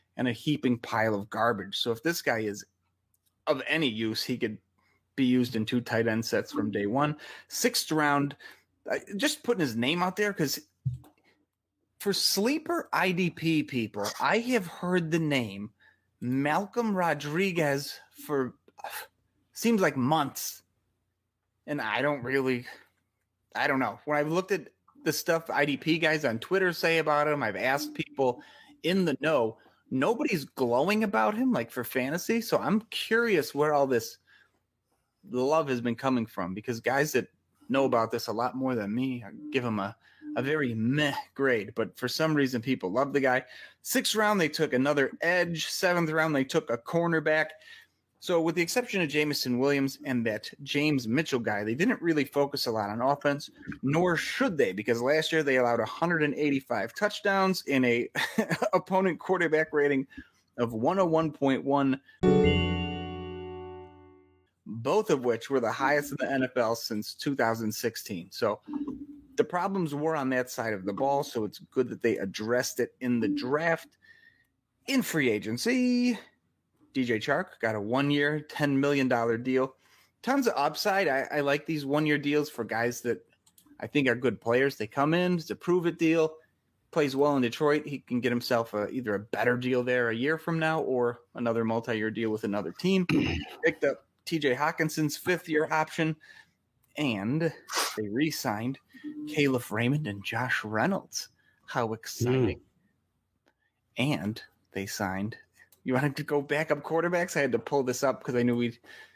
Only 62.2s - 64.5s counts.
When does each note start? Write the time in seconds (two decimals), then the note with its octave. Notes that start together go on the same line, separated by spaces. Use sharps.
62.23 C#3 F#3 D4 F#4 G#4 A4 B4
62.44 F2 C7 F7 F#7